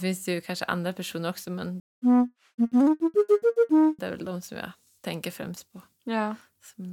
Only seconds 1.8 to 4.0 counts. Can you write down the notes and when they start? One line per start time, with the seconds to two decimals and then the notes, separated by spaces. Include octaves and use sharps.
2.03 B3
2.59 A#3
2.73 B3
2.80 C#4
2.87 D#4
3.01 E4
3.15 G#4
3.29 G#4
3.43 A#4
3.57 A#4
3.71 D#4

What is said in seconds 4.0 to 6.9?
det är väl de som jag tänker främst på ja. som